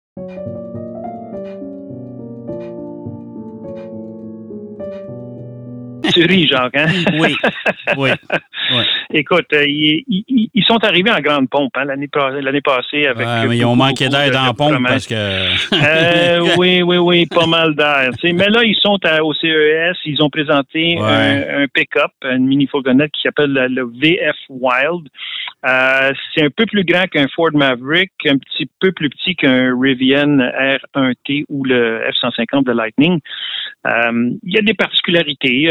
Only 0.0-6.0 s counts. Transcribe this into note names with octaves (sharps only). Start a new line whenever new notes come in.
F#3 C#5
D5
A#2
D5
A#2 D#5
E5
A3 F5
G3 D5
C#4
B2
A#3
F3 D5
D4
A#2
A3
F3 C#5
A2
A2
G#3
G3 D5
B2
B2
B3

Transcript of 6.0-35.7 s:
tu ris, Jacques, hein? oui, oui. Écoute, ils, sont arrivés en grande pompe hein, l'année passée avec. Ouais, mais ils ont manqué d'air dans la pompe parce que. oui, oui, oui, pas mal d'air. Mais là, ils sont au CES, ils ont présenté un, pick-up, une mini-fourgonnette qui s'appelle le, VF Wild. c'est un peu plus grand qu'un Ford Maverick, un petit peu plus petit qu'un Rivian R1T ou le F-150 de Lightning. Euh, il y a des particularités,